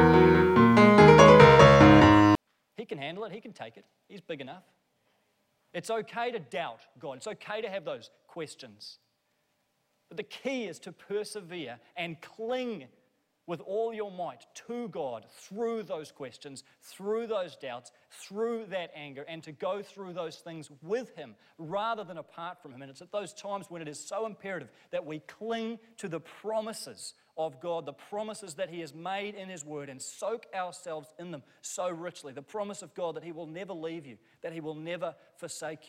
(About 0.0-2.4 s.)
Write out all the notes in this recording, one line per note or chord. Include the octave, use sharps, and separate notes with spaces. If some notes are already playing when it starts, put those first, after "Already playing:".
Already playing: E2 A#4
F#3
F#3
A#2
G#3
D#2 G#4
A#4
G#3 C#5
B4
C#2 A#4
C#2 C#5
G#2
G#2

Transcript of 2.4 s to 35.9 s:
He can handle it, He can take it. He's big enough. It's okay to doubt God. It's okay to have those questions. But the key is to persevere and cling with all your might to God through those questions, through those doubts, through that anger, and to go through those things with Him rather than apart from Him. And it's at those times when it is so imperative that we cling to the promises of God, the promises that He has made in His Word, and soak ourselves in them so richly. The promise of God that He will never leave you, that He will never forsake